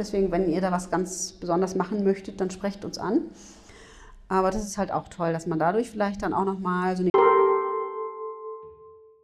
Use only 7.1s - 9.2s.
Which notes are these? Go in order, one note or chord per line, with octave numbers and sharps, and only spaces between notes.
G4 A4 A#4 C6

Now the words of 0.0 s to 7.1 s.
Deswegen, wenn ihr da was ganz besonders machen möchtet, dann sprecht uns an. Aber das ist halt auch toll, dass man dadurch vielleicht dann auch nochmal so eine